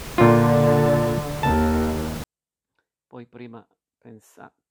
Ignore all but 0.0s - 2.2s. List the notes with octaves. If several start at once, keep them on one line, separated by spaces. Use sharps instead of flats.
A#2 D3 F4
D#2 A5